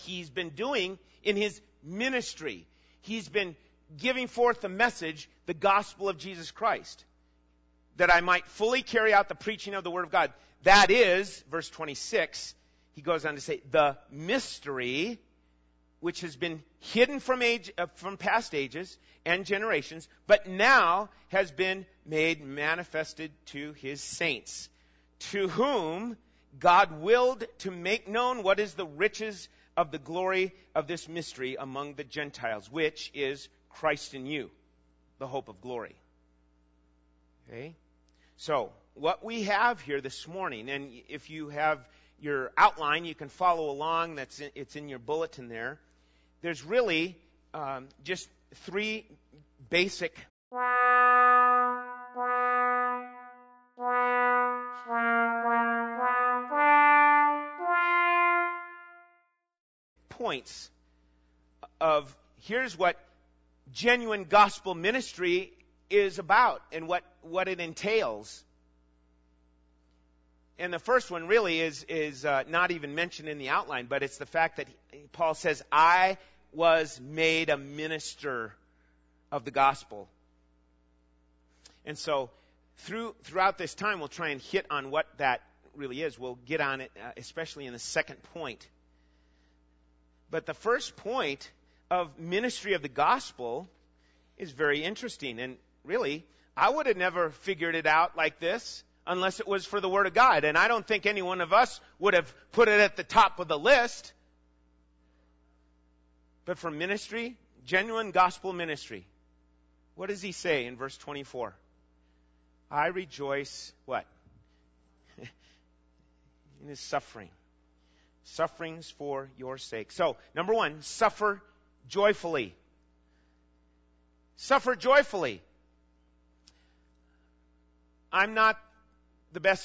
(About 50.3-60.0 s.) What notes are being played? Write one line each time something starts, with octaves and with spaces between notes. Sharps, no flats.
B3
B3
B3
A#3
A#3
B3
D4
F4